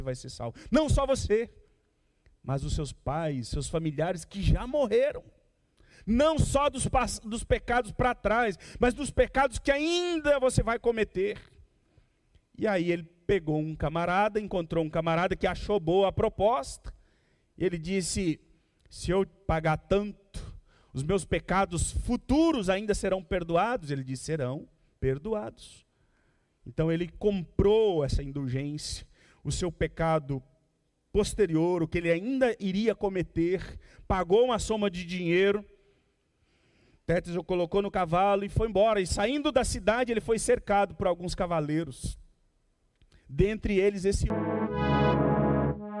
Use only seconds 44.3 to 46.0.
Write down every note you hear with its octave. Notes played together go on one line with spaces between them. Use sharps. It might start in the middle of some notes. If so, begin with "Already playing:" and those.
Already playing: G#2 E3 A3
D2 C#3 E3 G#3 G#4 B4
G#3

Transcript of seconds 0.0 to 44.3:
vai ser salvo. Não só você, mas os seus pais, seus familiares que já morreram. Não só dos, dos pecados para trás, mas dos pecados que ainda você vai cometer. E aí ele pegou um camarada, encontrou um camarada que achou boa a proposta. Ele disse: Se eu pagar tanto, os meus pecados futuros ainda serão perdoados? Ele disse: Serão perdoados. Então ele comprou essa indulgência, o seu pecado posterior, o que ele ainda iria cometer, pagou uma soma de dinheiro. Tétis o colocou no cavalo e foi embora. E saindo da cidade, ele foi cercado por alguns cavaleiros dentre eles esse